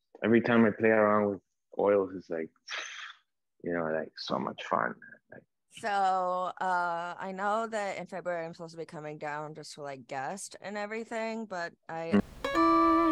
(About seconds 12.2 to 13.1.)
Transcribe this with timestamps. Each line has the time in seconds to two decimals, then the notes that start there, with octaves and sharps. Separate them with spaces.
12.44 C#5
12.55 E4 D5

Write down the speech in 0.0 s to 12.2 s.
every time I play around with oils, it's like, you know, like so much fun. Like, So uh I know that in February I'm supposed to be coming down just for like guest and everything, but I Mhm.